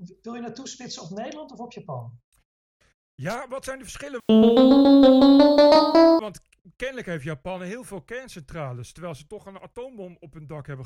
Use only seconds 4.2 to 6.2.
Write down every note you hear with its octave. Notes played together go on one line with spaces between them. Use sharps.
A3
A#3
C4
C#4
C#4
C4
C#4
D4
D4
D#4
D4
E4